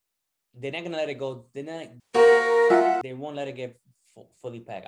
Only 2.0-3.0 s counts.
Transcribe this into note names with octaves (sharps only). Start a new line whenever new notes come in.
A#3 F#4 G4 A#4 C5
F4 E5 F#5 G#5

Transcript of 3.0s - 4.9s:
They won't let it get fu- fully packed.